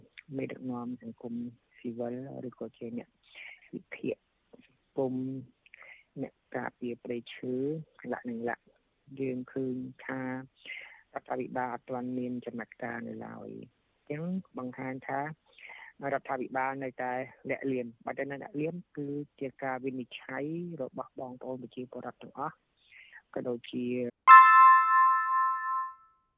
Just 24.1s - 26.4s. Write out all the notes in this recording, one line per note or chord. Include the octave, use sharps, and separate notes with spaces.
C6 E6 A6